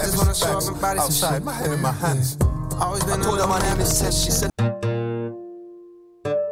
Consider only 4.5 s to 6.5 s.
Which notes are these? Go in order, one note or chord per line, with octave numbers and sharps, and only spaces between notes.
A#2
A#2
D3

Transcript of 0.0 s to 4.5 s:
just wanna show up and body some Outside, shit. my head in my hands. Always been I told her my name is Tess, she said